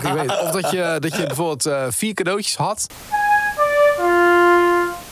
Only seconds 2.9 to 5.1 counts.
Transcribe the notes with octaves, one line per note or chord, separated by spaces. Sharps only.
G#5
D5
F4